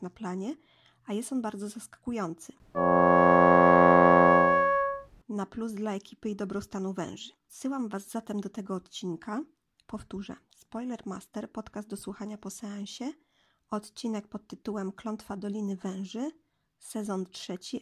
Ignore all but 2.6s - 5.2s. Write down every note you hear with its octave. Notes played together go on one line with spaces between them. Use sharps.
F2 C#5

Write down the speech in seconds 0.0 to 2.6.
na planie, a jest on bardzo zaskakujący,